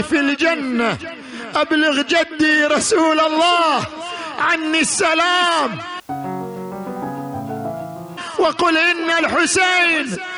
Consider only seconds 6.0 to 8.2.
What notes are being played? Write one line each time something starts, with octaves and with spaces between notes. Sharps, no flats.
C#3 F#5
F#3
A#3
F#3
G3
B3
G5
C#3 G#5
C#3
A2 G5
A3 F#5
F5
E3 E5
F5
E3
F3